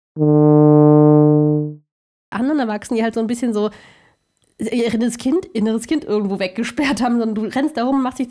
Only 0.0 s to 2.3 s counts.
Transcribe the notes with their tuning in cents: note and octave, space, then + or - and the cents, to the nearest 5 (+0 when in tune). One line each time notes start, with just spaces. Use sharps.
D3 +40